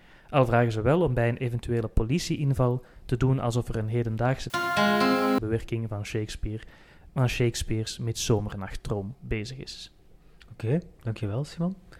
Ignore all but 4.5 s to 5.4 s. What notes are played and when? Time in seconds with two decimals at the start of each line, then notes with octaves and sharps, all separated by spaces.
4.54 F4
4.77 G#3
5.00 C4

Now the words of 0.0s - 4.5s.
Al vragen ze wel om bij een eventuele politieinval te doen alsof er een hedendaagse